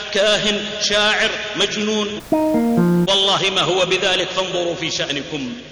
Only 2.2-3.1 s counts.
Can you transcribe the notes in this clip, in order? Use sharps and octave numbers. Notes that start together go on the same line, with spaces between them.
D#4
A#3
F3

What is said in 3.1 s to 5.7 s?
والله ما هو بذلك فانظروا في شأنكم.